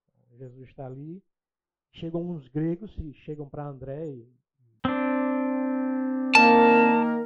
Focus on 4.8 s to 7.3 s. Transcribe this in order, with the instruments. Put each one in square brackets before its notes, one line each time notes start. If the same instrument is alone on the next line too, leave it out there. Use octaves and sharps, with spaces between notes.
[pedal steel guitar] C4 D4
[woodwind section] D#3 A#3 A#4 [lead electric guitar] A5